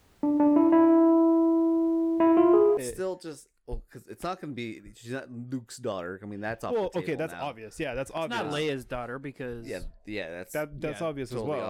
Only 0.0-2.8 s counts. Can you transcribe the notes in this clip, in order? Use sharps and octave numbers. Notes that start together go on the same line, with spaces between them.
D4
D4
E4
E4
E4
F4
G#4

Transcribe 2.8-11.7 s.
I still just well because it's not going to be. She's not Luke's daughter. I mean, that's off well, the okay, that's now. obvious. Yeah, that's It's obvious. not Leia's daughter because Yeah, yeah, that's That that's Yeah, obvious totally as well.